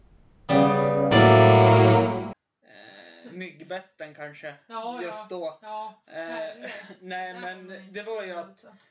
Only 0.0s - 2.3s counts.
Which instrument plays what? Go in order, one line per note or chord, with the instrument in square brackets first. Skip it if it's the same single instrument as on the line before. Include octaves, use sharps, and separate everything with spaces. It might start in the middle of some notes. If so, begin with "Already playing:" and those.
[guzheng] C#3 G3 B3
[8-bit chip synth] A2 F#3 A#3 [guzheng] E4 D5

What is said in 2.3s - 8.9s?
Eh, myggbetten kanske. Ja, Just ja. då. Ja, Eh, herregud. nej, men det var ju att alltså.